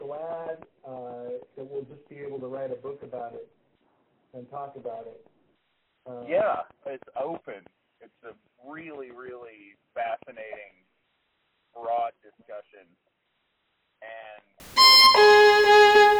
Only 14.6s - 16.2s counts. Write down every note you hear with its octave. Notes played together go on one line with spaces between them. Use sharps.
C6
G#4
G#4